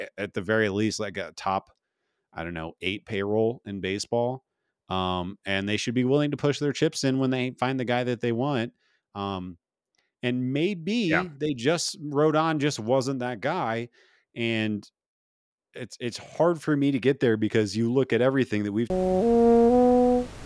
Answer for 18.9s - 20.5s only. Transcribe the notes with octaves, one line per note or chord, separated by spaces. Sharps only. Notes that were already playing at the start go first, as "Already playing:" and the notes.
Already playing: F#3
A#3
B3